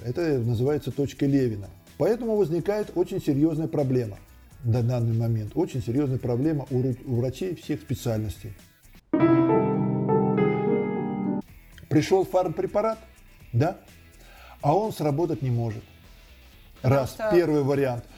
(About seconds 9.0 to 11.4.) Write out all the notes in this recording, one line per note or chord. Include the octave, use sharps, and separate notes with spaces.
D#4
C3 E4
D#3 G3 A4
C3
D#3 G3 A4
G3 G#4
A#3 D4
G3
D4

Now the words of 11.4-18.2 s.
Пришел фармпрепарат, да, а он сработать не может. Раз, что- первый вариант.